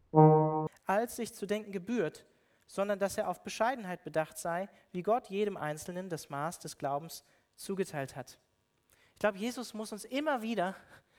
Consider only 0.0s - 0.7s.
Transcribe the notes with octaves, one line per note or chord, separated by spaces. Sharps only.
D#3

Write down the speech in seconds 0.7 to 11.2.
als sich zu denken gebührt, sondern dass er auf Bescheidenheit bedacht sei, wie Gott jedem Einzelnen das Maß des Glaubens zugeteilt hat. Ich glaube, Jesus muss uns immer wieder